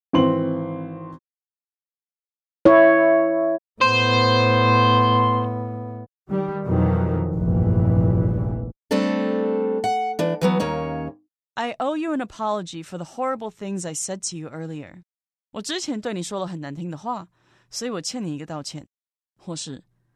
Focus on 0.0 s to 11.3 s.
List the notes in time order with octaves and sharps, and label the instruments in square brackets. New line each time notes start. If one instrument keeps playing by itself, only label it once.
[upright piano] G#1 E3 C4 C6 F#7
[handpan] E4 C#5
[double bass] A2 B3 [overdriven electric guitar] C5
[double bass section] D#3 G3
F2 B2 D#3 E3 F#3
F1 A#1 G2 E3
[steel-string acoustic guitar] G3 A3 C4 D4 A4
F#5
E3 D4
E3 F#3 B3
D#2 A#3 C#4 C#5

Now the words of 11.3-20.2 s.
I owe you an apology for the horrible things I said to you earlier。我之前对你说了很难听的话，所以我欠你一个道歉。或是